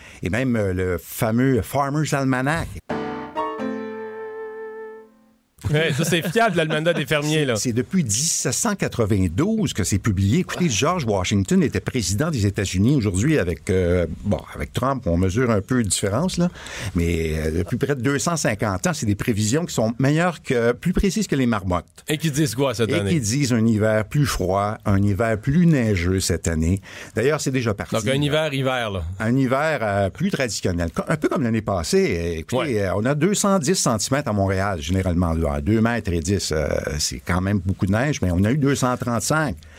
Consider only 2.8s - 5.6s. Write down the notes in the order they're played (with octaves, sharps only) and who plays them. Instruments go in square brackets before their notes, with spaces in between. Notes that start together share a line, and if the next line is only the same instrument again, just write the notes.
[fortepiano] A1 E2 D3 [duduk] B3
[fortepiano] D#4 A#5 C#6 [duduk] A4
[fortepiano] A2 C4